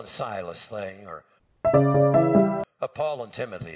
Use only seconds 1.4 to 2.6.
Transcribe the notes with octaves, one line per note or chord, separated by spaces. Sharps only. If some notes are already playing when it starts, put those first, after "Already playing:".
E5
C#3 D5
C#3
E3 E5
G3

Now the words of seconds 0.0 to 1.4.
and Silas thing or